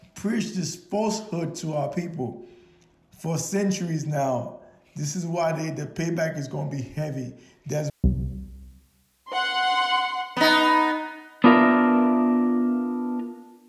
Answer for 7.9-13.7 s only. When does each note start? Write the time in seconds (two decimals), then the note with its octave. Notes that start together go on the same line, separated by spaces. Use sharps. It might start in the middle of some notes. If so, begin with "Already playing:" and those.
8.04 C2
9.31 F#5 C6
10.37 B3 D#4
11.44 B3 D4 F4 A#4 E5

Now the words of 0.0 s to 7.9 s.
preached this falsehood to our people for centuries now. This is why they, the payback is going to be heavy. There's